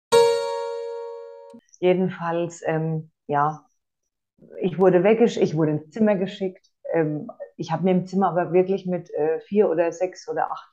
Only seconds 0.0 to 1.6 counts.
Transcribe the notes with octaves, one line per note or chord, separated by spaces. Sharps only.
A#4 C#5